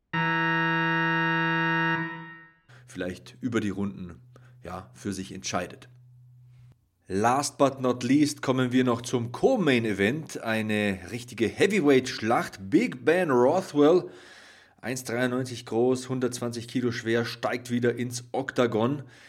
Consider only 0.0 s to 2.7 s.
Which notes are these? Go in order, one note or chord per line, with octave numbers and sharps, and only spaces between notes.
E3 A#5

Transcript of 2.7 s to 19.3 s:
vielleicht über die Runden ja, für sich entscheidet. Last but not least kommen wir noch zum Co-Main Event, eine richtige Heavyweight-Schlacht. Big Ben Rothwell, 1,93 groß, 120 Kilo schwer, steigt wieder ins Oktagon